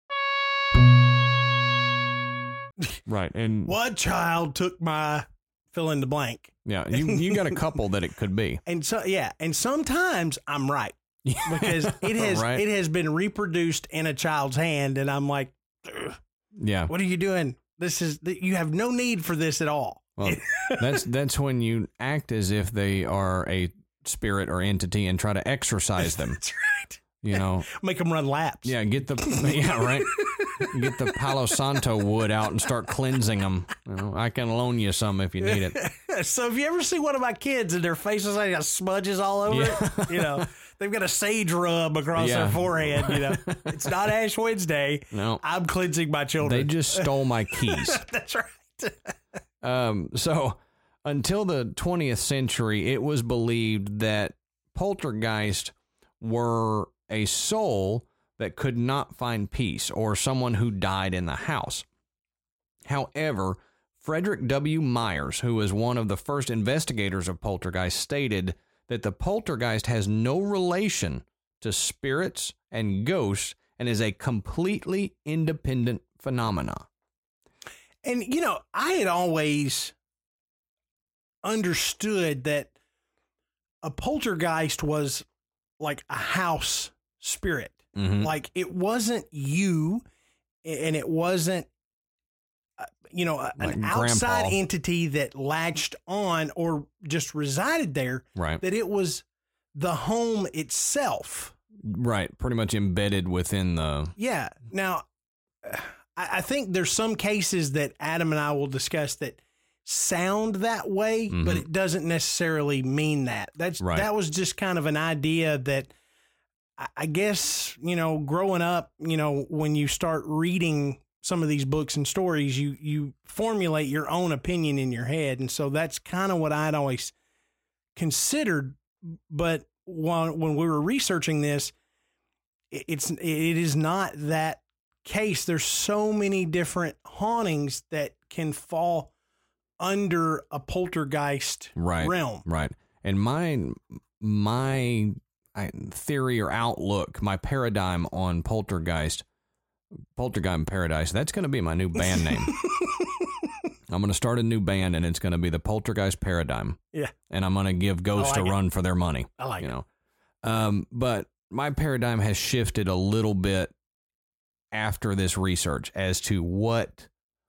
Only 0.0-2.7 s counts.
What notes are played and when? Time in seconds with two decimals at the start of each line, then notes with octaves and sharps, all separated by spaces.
0.12 C#5
0.74 B2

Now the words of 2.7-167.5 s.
Right. And what child took my fill in the blank yeah, you, you got a couple that it could be. and so yeah and sometimes i'm right because it has Right. it has been reproduced in a child's hand and i'm like "Ugh, Yeah. what are you doing this is you have no need for this at all Well, that's that's when you act as if they are a spirit or entity and try to exorcise them. that's right You know, make them run laps yeah, get the yeah right, get the Palo Santo wood out and start cleansing them. You know, I can loan you some if you need it. so if you ever see one of my kids and their faces like got smudges all over it you know they've got a sage rub across Yeah. their forehead you know it's not ash wednesday No, i'm cleansing my children. they just stole my keys. that's right Um, so until the 20th century, it was believed that poltergeist were a soul that could not find peace or someone who died in the house. However, Frederick W. Myers, who was one of the first investigators of poltergeist, stated that the poltergeist has no relation to spirits and ghosts and is a completely independent phenomena. And you know, I had always understood that a poltergeist was like a house spirit. Mhm. Like it wasn't you and it wasn't uh, you know, a- Like an outside grandpa. entity that latched on or just resided there, Right. that it was the home itself. Right, pretty much embedded within the Yeah. Now, I, I think there's some cases that Adam and I will discuss that sound that way, but Mhm. it doesn't necessarily mean that. That's Right. that was just kind of an idea that I, guess you know, growing up, you know, when you start reading some of these books and stories, you you formulate your own opinion in your head, and so that's kind of what I'd always considered. But when when we were researching this, it- it's it is not that case. There's so many different hauntings that can fall under a poltergeist right realm. right and my my theory or outlook my paradigm on poltergeist poltergeist paradise that's going to be my new band name. I'm going to start a new band and it's going to be the poltergeist paradigm. Yeah, and i'm going to give ghosts like a it. run for their money I like you it. know. Um, but my paradigm has shifted a little bit after this research as to what